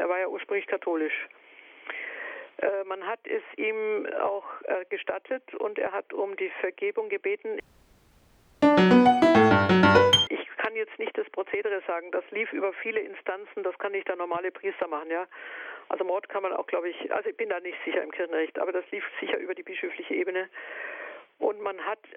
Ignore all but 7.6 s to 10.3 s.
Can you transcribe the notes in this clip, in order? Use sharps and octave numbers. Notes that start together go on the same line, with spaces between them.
D4
F#3
B3
F#5
E4
A2
G2
F#3
G2
B4
G7